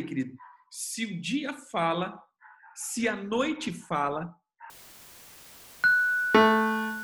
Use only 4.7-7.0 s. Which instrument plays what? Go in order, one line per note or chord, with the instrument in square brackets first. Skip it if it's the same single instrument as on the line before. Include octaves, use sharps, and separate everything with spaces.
[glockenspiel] F#6
[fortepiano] A3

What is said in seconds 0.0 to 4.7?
querido. Se o dia fala, se a noite fala,